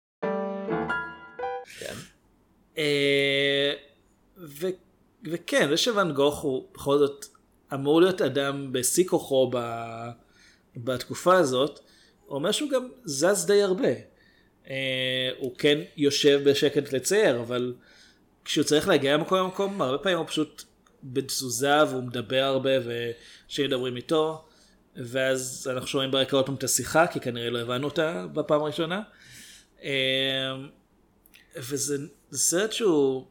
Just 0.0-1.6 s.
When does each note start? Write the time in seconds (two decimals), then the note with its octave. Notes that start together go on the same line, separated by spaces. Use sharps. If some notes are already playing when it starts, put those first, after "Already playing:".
0.23 G3 A3 D5
0.68 D#2 E3 A3
0.88 B5 F6 G#6
1.39 B4 G5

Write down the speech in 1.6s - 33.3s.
כן. אה, ו, וכן, זה שוואן גוך הוא בכל זאת אמור להיות אדם בשיא כוחו ב, בתקופה הזאת, אומר שהוא גם זז די הרבה. אה, הוא כן יושב בשקט לצייר, אבל כשהוא צריך להגיע ממקום למקום, הרבה פעמים הוא פשוט בתזוזה והוא מדבר הרבה ואנשים מדברים איתו, ואז אנחנו שומעים ברקע עוד פעם את השיחה, כי כנראה לא הבנו אותה בפעם הראשונה. אה, וזה זה סרט שהוא